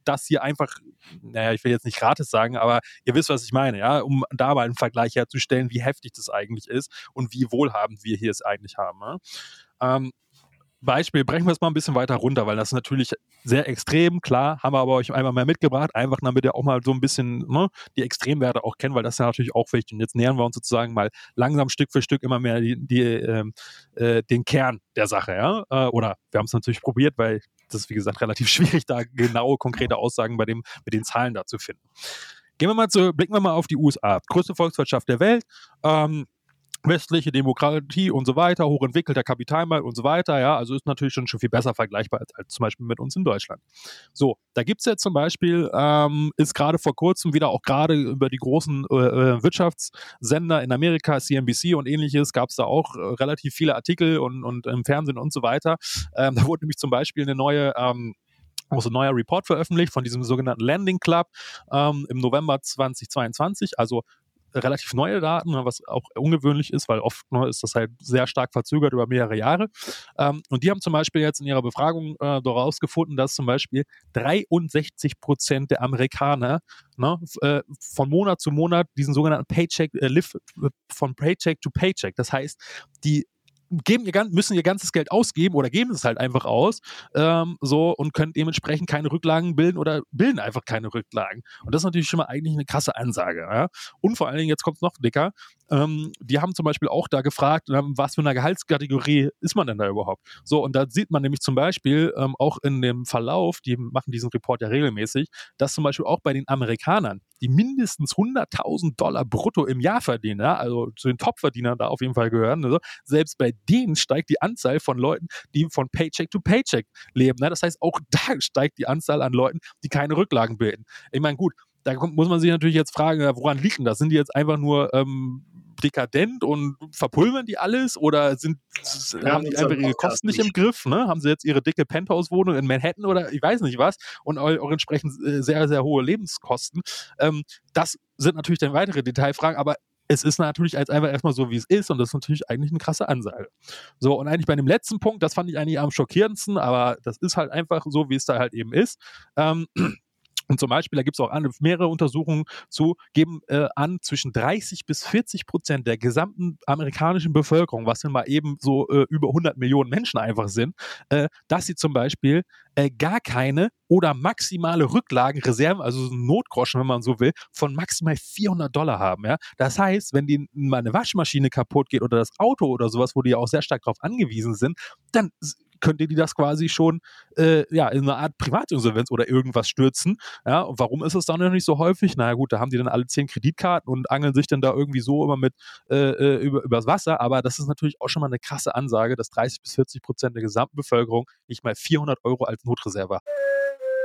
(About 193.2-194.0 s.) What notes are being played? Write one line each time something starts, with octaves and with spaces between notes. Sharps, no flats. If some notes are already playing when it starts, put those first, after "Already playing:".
D5
C#5
C5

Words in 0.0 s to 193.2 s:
das hier einfach, naja, ich will jetzt nicht gratis sagen, aber ihr wisst, was ich meine, ja, um da mal einen Vergleich herzustellen, wie heftig das eigentlich ist und wie wohlhabend wir hier es eigentlich haben. Ne? Ähm, Beispiel, brechen wir es mal ein bisschen weiter runter, weil das ist natürlich sehr extrem, klar, haben wir aber euch einmal mehr mitgebracht, einfach damit ihr auch mal so ein bisschen ne, die Extremwerte auch kennt, weil das ist ja natürlich auch wichtig. Und jetzt nähern wir uns sozusagen mal langsam Stück für Stück immer mehr die, die, äh, äh, den Kern der Sache, ja. Äh, oder wir haben es natürlich probiert, weil das ist, wie gesagt, relativ schwierig, da genaue, konkrete Aussagen bei dem, mit den Zahlen da zu finden. Gehen wir mal zu, blicken wir mal auf die USA. Größte Volkswirtschaft der Welt. Ähm, westliche Demokratie und so weiter, hochentwickelter Kapitalmarkt und so weiter, ja, also ist natürlich schon, schon viel besser vergleichbar als, als zum Beispiel mit uns in Deutschland. So, da gibt's jetzt zum Beispiel, ähm, ist gerade vor kurzem wieder auch gerade über die großen äh, äh Wirtschaftssender in Amerika, CNBC und ähnliches, gab's da auch äh, relativ viele Artikel und, und im Fernsehen und so weiter. Ähm, da wurde nämlich zum Beispiel eine neue ähm, auch so ein neuer Report veröffentlicht von diesem sogenannten Landing Club ähm, im November 2022, also relativ neue Daten, ne, was auch ungewöhnlich ist, weil oft ne, ist das halt sehr stark verzögert über mehrere Jahre. Ähm, und die haben zum Beispiel jetzt in ihrer Befragung äh, daraus gefunden, dass zum Beispiel 63 Prozent der Amerikaner ne, äh, von Monat zu Monat diesen sogenannten Paycheck, äh, live äh, von Paycheck to Paycheck. Das heißt, die geben ihr, müssen ihr ganzes Geld ausgeben oder geben es halt einfach aus ähm, so und können dementsprechend keine Rücklagen bilden oder bilden einfach keine Rücklagen. Und das ist natürlich schon mal eigentlich eine krasse Ansage. Ja? Und vor allen Dingen, jetzt kommt es noch dicker, ähm, die haben zum Beispiel auch da gefragt, ähm, was für eine Gehaltskategorie ist man denn da überhaupt? So, und da sieht man nämlich zum Beispiel ähm, auch in dem Verlauf, die machen diesen Report ja regelmäßig, dass zum Beispiel auch bei den Amerikanern, die mindestens 100.000 Dollar brutto im Jahr verdienen, ja, also zu den Topverdienern da auf jeden Fall gehören, also, selbst bei denen steigt die Anzahl von Leuten, die von Paycheck to Paycheck leben. Ne? Das heißt, auch da steigt die Anzahl an Leuten, die keine Rücklagen bilden. Ich meine, gut, da kommt, muss man sich natürlich jetzt fragen, woran liegt denn das? Sind die jetzt einfach nur ähm, dekadent und verpulvern die alles oder sind ja, haben die einfach ihre Kosten nicht im Griff? Ne? Haben sie jetzt ihre dicke Penthouse-Wohnung in Manhattan oder ich weiß nicht was und auch entsprechend äh, sehr, sehr hohe Lebenskosten? Ähm, das sind natürlich dann weitere Detailfragen, aber es ist natürlich als einfach erstmal so, wie es ist und das ist natürlich eigentlich eine krasse Ansage. So, und eigentlich bei dem letzten Punkt, das fand ich eigentlich am schockierendsten, aber das ist halt einfach so, wie es da halt eben ist. Ähm, und zum Beispiel, da gibt es auch mehrere Untersuchungen zu, geben äh, an, zwischen 30 bis 40 Prozent der gesamten amerikanischen Bevölkerung, was denn mal eben so äh, über 100 Millionen Menschen einfach sind, äh, dass sie zum Beispiel äh, gar keine oder maximale Rücklagenreserven, also so Notgroschen, wenn man so will, von maximal 400 Dollar haben. Ja? Das heißt, wenn die mal eine Waschmaschine kaputt geht oder das Auto oder sowas, wo die ja auch sehr stark darauf angewiesen sind, dann könnte die das quasi schon äh, ja, in eine Art Privatinsolvenz oder irgendwas stürzen. Ja, und warum ist es dann noch nicht so häufig? Naja gut, da haben die dann alle zehn Kreditkarten und angeln sich dann da irgendwie so immer mit äh, äh, über, übers Wasser. Aber das ist natürlich auch schon mal eine krasse Ansage, dass 30 bis 40 Prozent der gesamten Bevölkerung nicht mal 400 Euro als Notreserve